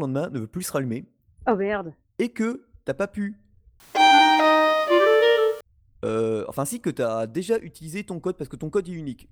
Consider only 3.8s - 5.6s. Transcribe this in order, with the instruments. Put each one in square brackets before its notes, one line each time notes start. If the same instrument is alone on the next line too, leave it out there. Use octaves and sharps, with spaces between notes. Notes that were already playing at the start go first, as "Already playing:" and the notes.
[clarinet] D#4 [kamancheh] G5
[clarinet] D4
D#4
[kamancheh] D#5
[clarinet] F4 [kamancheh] D5
[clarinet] G4
A4
A#4
A4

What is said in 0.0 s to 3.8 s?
au lendemain ne veut plus se rallumer, Oh merde. et que t'as pas pu.